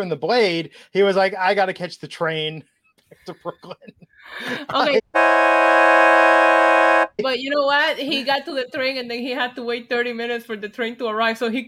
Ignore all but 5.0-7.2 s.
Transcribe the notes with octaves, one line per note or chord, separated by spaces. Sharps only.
E4 C5 C#5 D#5 F#5 G#5